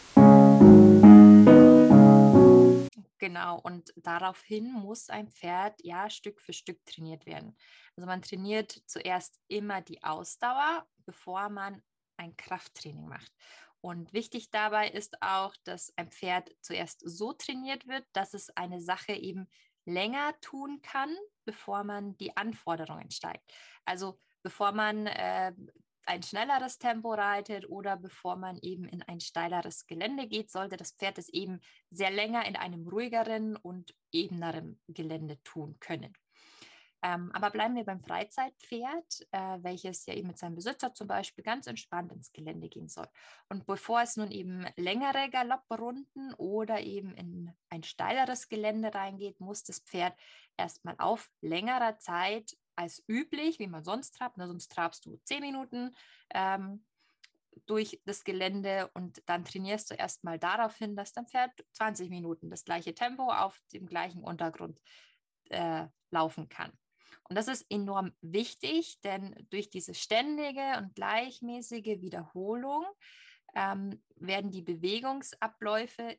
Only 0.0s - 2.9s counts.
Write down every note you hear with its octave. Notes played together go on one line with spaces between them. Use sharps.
C#3 G#3 C#4
G#2 D#3 F#3
G#2 G#3 D#4
D#3 B3 D#4
C#3 G#3 D#4
B2 F#3 C#4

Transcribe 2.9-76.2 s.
Genau, und daraufhin muss ein Pferd ja Stück für Stück trainiert werden. Also man trainiert zuerst immer die Ausdauer, bevor man ein Krafttraining macht. Und wichtig dabei ist auch, dass ein Pferd zuerst so trainiert wird, dass es eine Sache eben länger tun kann, bevor man die Anforderungen steigt. Also bevor man äh, ein schnelleres Tempo reitet oder bevor man eben in ein steileres Gelände geht, sollte das Pferd es eben sehr länger in einem ruhigeren und ebeneren Gelände tun können. Ähm, aber bleiben wir beim Freizeitpferd, äh, welches ja eben mit seinem Besitzer zum Beispiel ganz entspannt ins Gelände gehen soll. Und bevor es nun eben längere Galopprunden oder eben in ein steileres Gelände reingeht, muss das Pferd erstmal auf längerer Zeit als üblich, wie man sonst trabt. Ne, sonst trabst du zehn Minuten ähm, durch das Gelände und dann trainierst du erstmal darauf hin, dass dein Pferd 20 Minuten das gleiche Tempo auf dem gleichen Untergrund äh, laufen kann. Und das ist enorm wichtig, denn durch diese ständige und gleichmäßige Wiederholung ähm, werden die Bewegungsabläufe